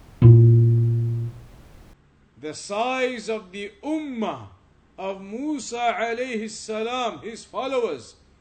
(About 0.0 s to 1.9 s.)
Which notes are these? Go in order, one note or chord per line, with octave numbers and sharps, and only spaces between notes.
A#2 E4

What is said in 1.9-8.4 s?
The size of the Ummah of Musa alayhi salam, his followers,